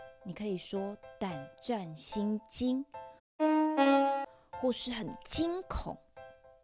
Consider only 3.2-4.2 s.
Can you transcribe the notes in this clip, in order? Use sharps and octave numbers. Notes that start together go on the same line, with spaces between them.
D#4
C#4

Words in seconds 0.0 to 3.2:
你可以说胆战心惊，